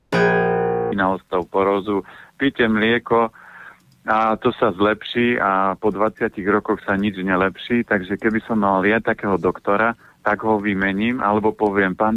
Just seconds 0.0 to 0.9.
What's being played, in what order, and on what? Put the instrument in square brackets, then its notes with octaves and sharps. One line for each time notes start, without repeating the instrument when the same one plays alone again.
[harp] A#1 F#4 G5 D#6 G#6